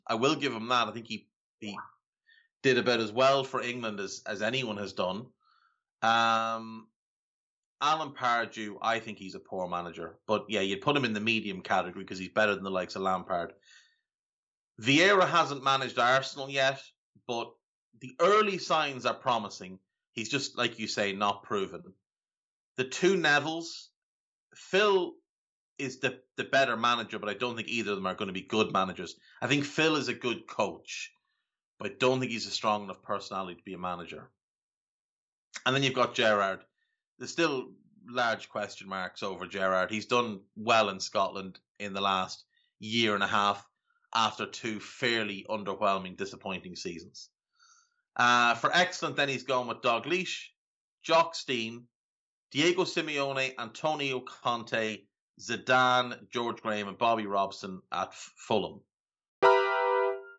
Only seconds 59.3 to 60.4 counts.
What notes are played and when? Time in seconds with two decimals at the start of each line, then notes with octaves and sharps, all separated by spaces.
59.43 G4 B4 E5 A#5 B5 F6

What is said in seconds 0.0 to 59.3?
I will give him that. I think he he did about as well for England as as anyone has done. Um, Alan Pardew, I think he's a poor manager, but yeah, you'd put him in the medium category because he's better than the likes of Lampard. Vieira hasn't managed Arsenal yet, but the early signs are promising. He's just like you say, not proven. The two Nevilles, Phil is the the better manager, but I don't think either of them are going to be good managers. I think Phil is a good coach, but I don't think he's a strong enough personality to be a manager. And then you've got Gerrard there's still large question marks over Gerrard. He's done well in Scotland in the last year and a half after two fairly underwhelming, disappointing seasons. Uh, for excellent, then he's gone with Dalglish, Jock Stein, Diego Simeone, Antonio Conte, Zidane, George Graham, and Bobby Robson at Fulham.